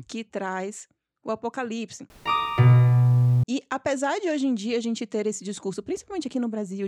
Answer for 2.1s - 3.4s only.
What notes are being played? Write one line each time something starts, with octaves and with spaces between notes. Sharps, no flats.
A#5 D6 D#6
B2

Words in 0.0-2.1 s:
que traz o apocalipse.